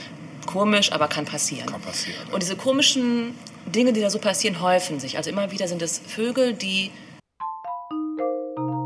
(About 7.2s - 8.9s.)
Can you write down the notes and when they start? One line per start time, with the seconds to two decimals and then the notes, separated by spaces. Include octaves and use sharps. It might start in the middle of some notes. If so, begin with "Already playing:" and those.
7.40 A5 C6
7.65 F5 B5
7.91 D#4
8.17 A#4 C5 F5 D6
8.57 C3 D#4 A#5
8.68 F5 A#5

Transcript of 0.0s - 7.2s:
Komisch, aber kann passieren. Kann passieren, ja. Und diese komischen Dinge, die da so passieren, häufen sich. Also immer wieder sind es Vögel, die